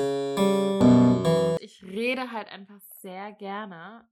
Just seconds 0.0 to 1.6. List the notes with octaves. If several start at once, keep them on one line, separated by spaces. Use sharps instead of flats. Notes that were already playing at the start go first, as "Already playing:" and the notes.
Already playing: C#3
G3
F#2 B2
E3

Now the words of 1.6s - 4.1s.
ich rede halt einfach sehr gerne